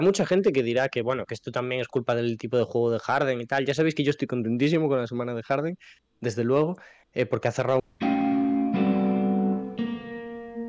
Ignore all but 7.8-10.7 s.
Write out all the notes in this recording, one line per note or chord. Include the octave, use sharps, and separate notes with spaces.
A3 C#4 F#4 D#5 F5 G5
G3 B3 C4 F#4 A4 D5
A#3